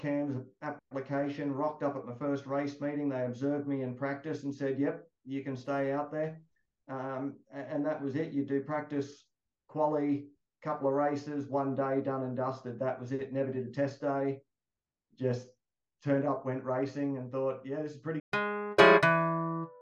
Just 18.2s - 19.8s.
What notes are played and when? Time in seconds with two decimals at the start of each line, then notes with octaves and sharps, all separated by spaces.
18.33 G#3
18.78 F3 G3 G#3 E4 G#4 C#5
19.03 E3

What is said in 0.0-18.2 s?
CAMS application, rocked up at my first race meeting. They observed me in practice and said, Yep, you can stay out there. Um, and that was it. You do practice, quali, couple of races, one day done and dusted. That was it. Never did a test day. Just turned up, went racing, and thought, yeah, this is pretty